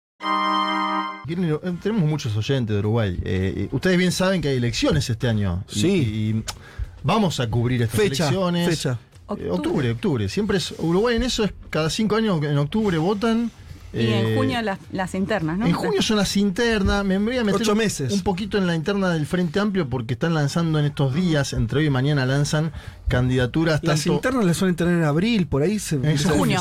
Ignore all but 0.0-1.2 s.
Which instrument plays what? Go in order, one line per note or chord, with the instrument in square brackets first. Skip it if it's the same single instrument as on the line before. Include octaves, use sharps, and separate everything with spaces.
[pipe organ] G3 D#4 [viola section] C6